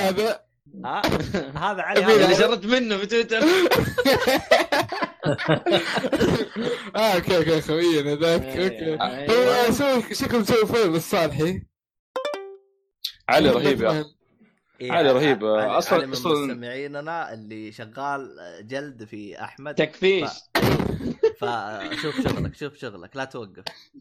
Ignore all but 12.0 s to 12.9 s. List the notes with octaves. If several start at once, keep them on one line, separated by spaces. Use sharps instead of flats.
C5
D5
G4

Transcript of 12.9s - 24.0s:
علي رهيب يا أخي. إيه، علي رهيب. علي من أصلاً- مستمعيننا اللي شغال جلد في أحمد. تكفيش. فشوف شغلك شوف شغلك لا توقف.